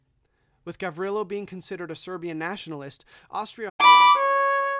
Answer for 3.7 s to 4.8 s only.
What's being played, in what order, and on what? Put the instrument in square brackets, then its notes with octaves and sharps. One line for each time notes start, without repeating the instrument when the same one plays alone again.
[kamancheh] B5 D6
C#5